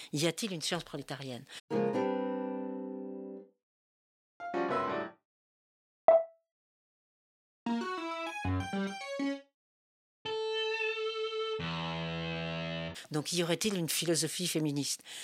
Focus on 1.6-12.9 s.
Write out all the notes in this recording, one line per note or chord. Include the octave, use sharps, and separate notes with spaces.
C#3 E3 F3 G#3 A#3 A#4
G3 C4 D4 B4
F5
F3 G3 C#4 F4 F#4
C#2 F#2 B2 B4 E5 C6
A2 D3 F#3 G3
E5
A#3
F#4
E4
E4
G#5
F#2
G5
G3
G5
C#5
C#4
A4
E2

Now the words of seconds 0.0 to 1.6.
Y a-t-il une science prolétarienne?